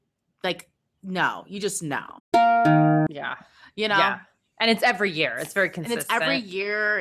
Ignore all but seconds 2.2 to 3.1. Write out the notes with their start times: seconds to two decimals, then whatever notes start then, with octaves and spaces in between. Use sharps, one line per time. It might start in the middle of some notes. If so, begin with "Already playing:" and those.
2.34 A#3 A#4
2.65 D#3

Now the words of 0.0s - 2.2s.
like no, you just know.